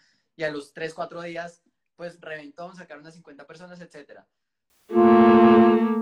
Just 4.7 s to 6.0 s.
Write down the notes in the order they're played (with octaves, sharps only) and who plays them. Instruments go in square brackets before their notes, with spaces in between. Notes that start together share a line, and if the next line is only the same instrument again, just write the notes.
[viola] A3 A#3 [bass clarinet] F4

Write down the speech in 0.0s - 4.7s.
Y a los tres, cuatro días, pues reventón, sacaron a 50 personas, etcétera.